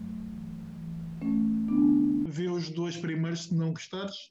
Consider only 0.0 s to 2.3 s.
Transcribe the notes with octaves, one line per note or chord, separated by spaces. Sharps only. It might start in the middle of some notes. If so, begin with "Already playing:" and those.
Already playing: G2 F#3 A3
E3
E3
E2 A3 C#4
D3 B3 D4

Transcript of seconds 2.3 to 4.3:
vê os dois primeiros, se não gostares,